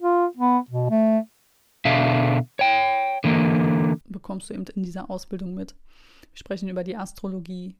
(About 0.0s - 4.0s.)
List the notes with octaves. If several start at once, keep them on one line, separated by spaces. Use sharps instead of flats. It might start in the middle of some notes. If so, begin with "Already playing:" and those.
F4
B3
B2
A3
B2 D3 D4 E5 F5
C#5 G5
D3 E3 A#3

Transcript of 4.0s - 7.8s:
bekommst du eben in dieser Ausbildung mit. Wir sprechen über die Astrologie,